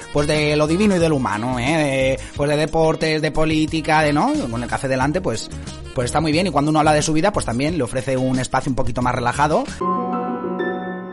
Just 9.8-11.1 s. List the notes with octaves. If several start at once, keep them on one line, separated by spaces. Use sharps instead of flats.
F#3 C6
B3
B3 E6
B3
F#3
F#3 A6